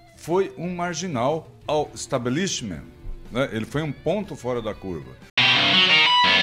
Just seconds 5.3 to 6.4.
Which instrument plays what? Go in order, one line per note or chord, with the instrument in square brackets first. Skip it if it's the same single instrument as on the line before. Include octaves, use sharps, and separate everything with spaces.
[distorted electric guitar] B2 G4
C2 G2
F#3
D#4 A#4
B5
F#2 B3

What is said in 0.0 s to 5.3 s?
foi um marginal ao establishment. Né? Ele foi um ponto fora da curva.